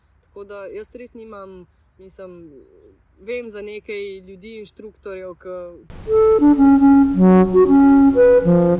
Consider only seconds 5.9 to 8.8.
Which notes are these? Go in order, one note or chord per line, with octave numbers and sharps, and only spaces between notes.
A4
D4
C#4
C#4
F#3
F#4
C#4
B4
F3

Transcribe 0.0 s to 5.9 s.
Tako da jaz res nimam, mislim, vem za nekaj ljudi, inštruktorjev, ki